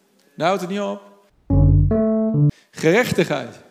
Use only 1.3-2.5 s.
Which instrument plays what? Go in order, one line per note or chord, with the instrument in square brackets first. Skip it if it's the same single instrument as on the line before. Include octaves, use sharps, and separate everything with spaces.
[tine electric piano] G1 F#2 D3 C#4
A3
D3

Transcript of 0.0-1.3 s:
Nou houdt het niet op.